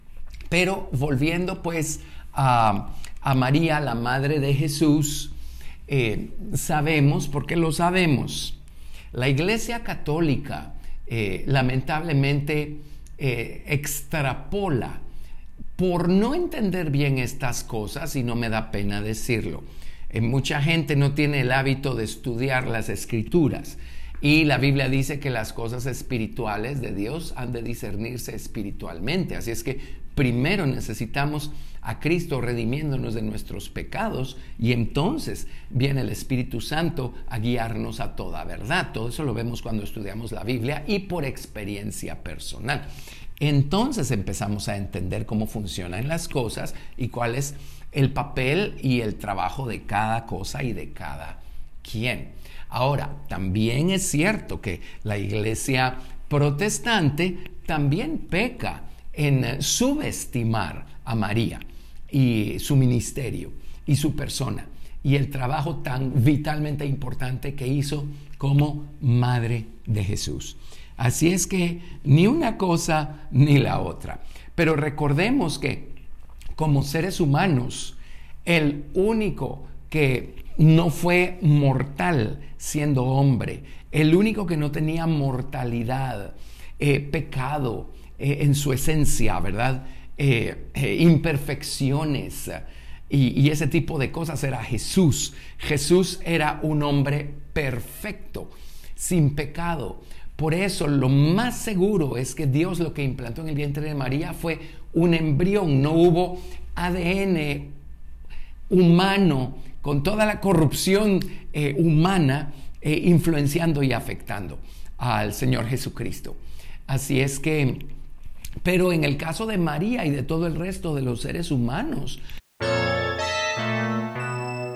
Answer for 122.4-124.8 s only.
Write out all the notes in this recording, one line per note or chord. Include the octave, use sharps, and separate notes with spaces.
F2 A#2 A4 C#5 G#6 A6
D#5 A5 E6 B6
A#2 A3
B2 E7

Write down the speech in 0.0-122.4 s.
Pero volviendo pues a, María, la madre de Jesús, eh, sabemos, porque lo sabemos, la Iglesia Católica eh, lamentablemente eh, extrapola por no entender bien estas cosas, y no me da pena decirlo. Eh, mucha gente no tiene el hábito de estudiar las escrituras. Y la Biblia dice que las cosas espirituales de Dios han de discernirse espiritualmente. Así es que primero necesitamos a Cristo redimiéndonos de nuestros pecados y entonces viene el Espíritu Santo a guiarnos a toda verdad. Todo eso lo vemos cuando estudiamos la Biblia y por experiencia personal. Entonces empezamos a entender cómo funcionan las cosas y cuál es el papel y el trabajo de cada cosa y de cada quien. Ahora, también es cierto que la iglesia protestante también peca en subestimar a María y su ministerio y su persona y el trabajo tan vitalmente importante que hizo como madre de Jesús. Así es que ni una cosa ni la otra. Pero recordemos que como seres humanos, el único que no fue mortal siendo hombre, el único que no tenía mortalidad, eh, pecado eh, en su esencia, ¿verdad? Eh, imperfecciones y, ese tipo de cosas era Jesús. Jesús era un hombre perfecto, sin pecado. Por eso lo más seguro es que Dios lo que implantó en el vientre de María fue un embrión, no hubo ADN humano con toda la corrupción eh, humana eh, influenciando y afectando al Señor Jesucristo. Así es que, pero en el caso de María y de todo el resto de los seres humanos,